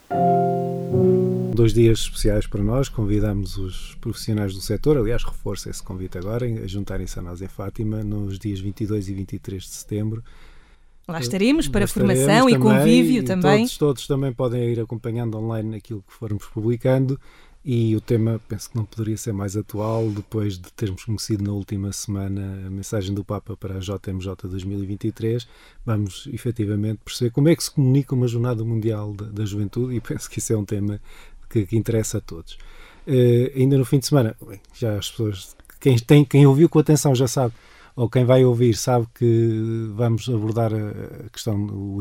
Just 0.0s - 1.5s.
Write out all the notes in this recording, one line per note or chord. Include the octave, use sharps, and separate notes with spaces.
C3 F3 F5
B2 F#3